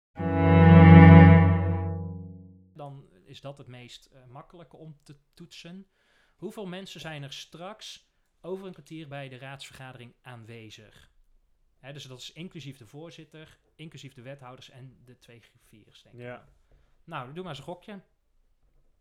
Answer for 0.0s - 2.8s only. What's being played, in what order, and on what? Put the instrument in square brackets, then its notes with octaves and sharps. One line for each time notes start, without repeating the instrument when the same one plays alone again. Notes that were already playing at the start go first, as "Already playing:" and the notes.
[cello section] F#2 E3